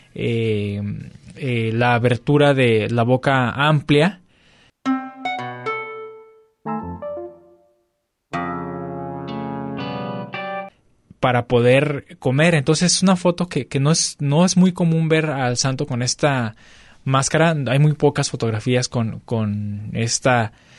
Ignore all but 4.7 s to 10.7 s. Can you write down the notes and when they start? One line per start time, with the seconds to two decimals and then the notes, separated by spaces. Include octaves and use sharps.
4.86 C4
5.25 F#5
5.39 B2
5.66 A4
6.65 D#3 A3 G#5 A#5 C6 E6
6.79 F2 F3 A5
7.02 D5
7.17 F4
8.33 F2 C#3
9.29 A3
9.78 B2 F3 G3 B3 B4
10.34 F#3 G4 D5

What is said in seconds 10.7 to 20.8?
para poder comer. Entonces es una foto que, que, no, es, no es muy común ver al santo con esta máscara. Hay muy pocas fotografías con, con, esta,